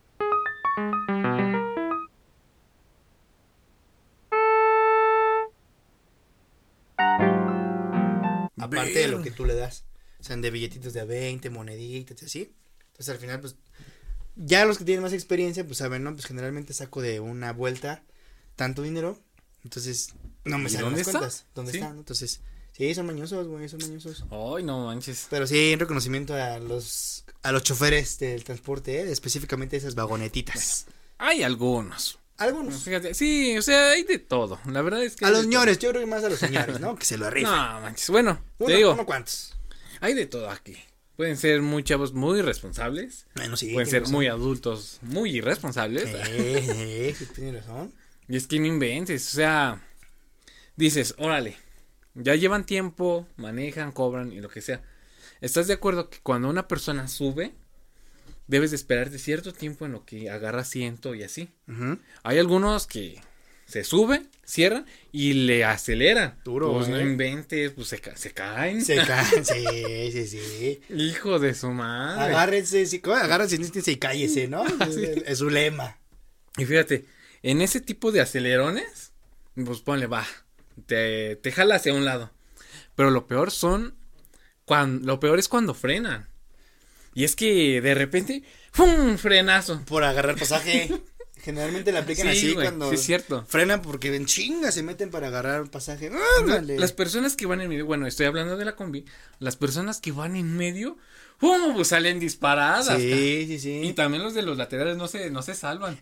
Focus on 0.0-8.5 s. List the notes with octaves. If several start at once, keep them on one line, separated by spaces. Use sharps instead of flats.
G#4
D#6
A6
C#6
G#3
D#6
G3
B2
G3
A#4
E4
D#6
A4
G2 F#5 A#5
G#2 F#3 F4 G4
E6
A#2 F3 G3
A5